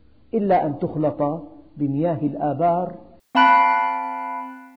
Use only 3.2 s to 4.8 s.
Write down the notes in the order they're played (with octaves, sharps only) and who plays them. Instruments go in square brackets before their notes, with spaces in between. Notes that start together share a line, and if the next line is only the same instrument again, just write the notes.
[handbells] C4 F5 A5 B5 F#6 D7